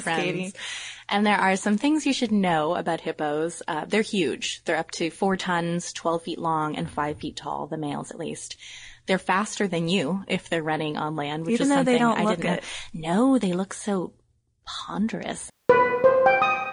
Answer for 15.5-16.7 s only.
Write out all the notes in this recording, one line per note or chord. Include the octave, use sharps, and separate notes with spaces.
B4
C5
G5
D#6